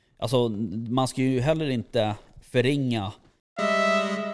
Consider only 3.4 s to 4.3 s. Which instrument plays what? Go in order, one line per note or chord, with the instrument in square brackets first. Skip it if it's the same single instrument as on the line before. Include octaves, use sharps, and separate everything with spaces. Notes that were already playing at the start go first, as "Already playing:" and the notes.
[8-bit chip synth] G3 G#3 D#5 [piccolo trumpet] E5